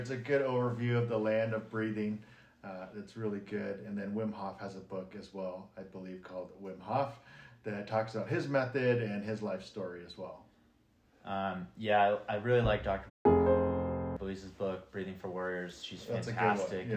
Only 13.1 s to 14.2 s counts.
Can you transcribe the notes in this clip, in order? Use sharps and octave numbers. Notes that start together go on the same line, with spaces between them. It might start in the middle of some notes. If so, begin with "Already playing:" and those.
F1 G#4
C5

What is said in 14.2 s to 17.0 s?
Belisa's book, Breathing for Warriors. She's That's a good one, fantastic yeah.